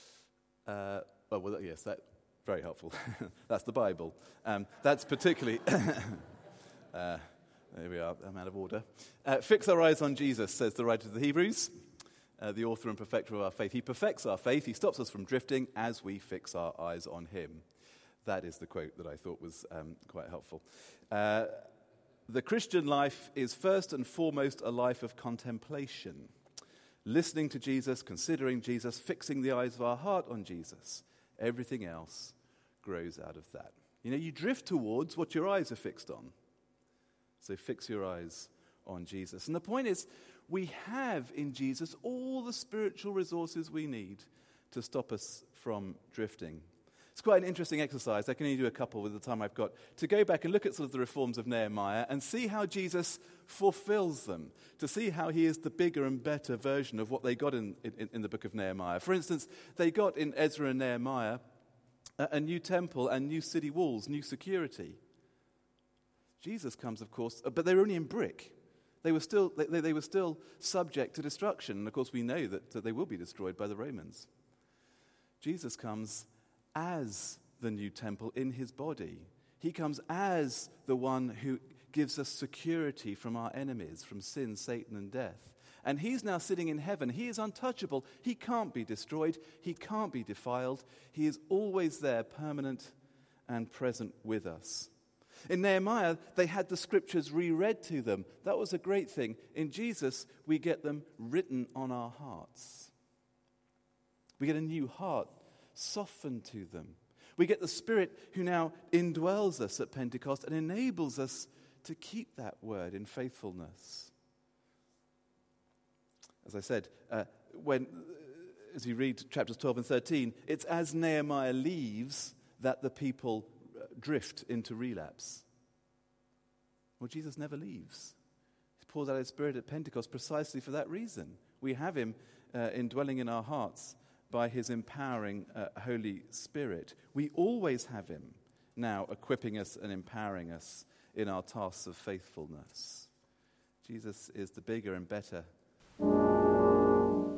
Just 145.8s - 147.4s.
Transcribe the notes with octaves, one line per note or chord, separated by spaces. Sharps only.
A#1 F#2 G#3 D4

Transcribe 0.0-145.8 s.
Uh, oh, well, yes, that very helpful. that's the Bible. Um, that's particularly Uh, there we are, I'm out of order. Uh, fix our eyes on Jesus, says the writer of the Hebrews, uh, the author and perfecter of our faith. He perfects our faith, he stops us from drifting as we fix our eyes on him. That is the quote that I thought was um, quite helpful. Uh, the Christian life is first and foremost a life of contemplation, listening to Jesus, considering Jesus, fixing the eyes of our heart on Jesus. Everything else grows out of that. You know, you drift towards what your eyes are fixed on. So fix your eyes on Jesus. And the point is, we have in Jesus all the spiritual resources we need to stop us from drifting. It's quite an interesting exercise. I can only do a couple with the time I've got. To go back and look at sort of the reforms of Nehemiah and see how Jesus fulfills them, to see how he is the bigger and better version of what they got in, in, in the book of Nehemiah. For instance, they got in Ezra and Nehemiah a, a new temple and new city walls, new security. Jesus comes, of course, but they were only in brick. They were still, they, they were still subject to destruction. And of course, we know that, that they will be destroyed by the Romans. Jesus comes as the new temple in his body. He comes as the one who gives us security from our enemies, from sin, Satan, and death. And he's now sitting in heaven. He is untouchable. He can't be destroyed. He can't be defiled. He is always there, permanent and present with us. In Nehemiah, they had the scriptures reread to them. That was a great thing. In Jesus, we get them written on our hearts. We get a new heart softened to them. We get the Spirit who now indwells us at Pentecost and enables us to keep that word in faithfulness. As I said, uh, when, as you read chapters 12 and 13, it's as Nehemiah leaves that the people drift into relapse? Well, Jesus never leaves. He pours out his Spirit at Pentecost precisely for that reason. We have him uh, indwelling in our hearts by his empowering uh, Holy Spirit. We always have him now equipping us and empowering us in our tasks of faithfulness. Jesus is the bigger and better